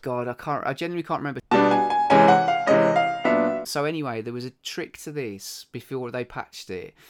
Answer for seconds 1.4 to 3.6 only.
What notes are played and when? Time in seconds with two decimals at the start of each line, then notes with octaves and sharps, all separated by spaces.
1.51 B2 G3 B3 D4 A5
1.71 G#5
1.90 G#5
2.10 C3 E3 G#3 C#4 G#5
2.28 F#5
2.48 F5
2.67 C3 E3 G#3 C#4 D#5
2.96 F5
3.24 A#2 F#3 B3 D4 E5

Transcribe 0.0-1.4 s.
god, I can't. I genuinely can't remember.